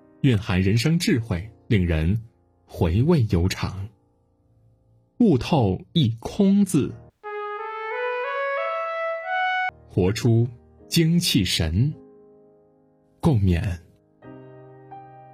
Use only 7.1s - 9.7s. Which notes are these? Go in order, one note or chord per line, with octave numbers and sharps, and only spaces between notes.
G#4
A4
B4
C#5
E5
F#5